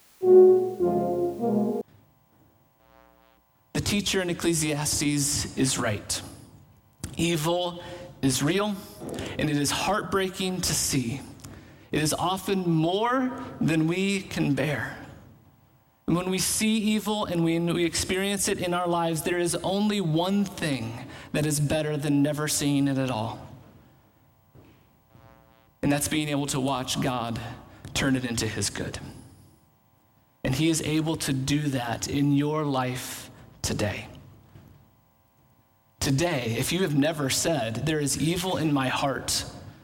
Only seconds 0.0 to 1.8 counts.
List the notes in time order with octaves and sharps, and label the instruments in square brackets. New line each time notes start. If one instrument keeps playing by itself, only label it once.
[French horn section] A#2 G#3 F#4
F2 C#3 F3 G#3 F4
B2 G#3 A#3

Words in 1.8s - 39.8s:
The teacher in Ecclesiastes is right. Evil is real, and it is heartbreaking to see. It is often more than we can bear. And when we see evil and when we experience it in our lives, there is only one thing that is better than never seeing it at all. And that's being able to watch God turn it into His good. And He is able to do that in your life today. Today, if you have never said, There is evil in my heart,